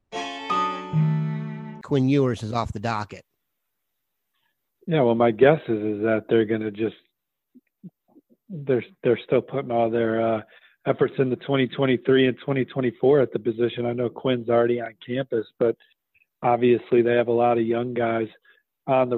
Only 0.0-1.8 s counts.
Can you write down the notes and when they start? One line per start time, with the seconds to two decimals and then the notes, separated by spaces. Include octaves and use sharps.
0.13 A3 C#4 F4 A4 G#5
0.50 F#3 D4 D#6
0.93 D#3 A3